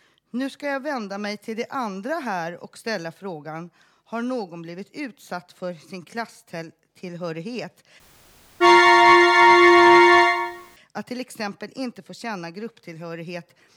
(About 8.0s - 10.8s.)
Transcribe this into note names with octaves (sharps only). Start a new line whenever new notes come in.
F4 A#5 C#6 A6 C7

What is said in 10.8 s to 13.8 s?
Att till exempel inte få känna grupptillhörighet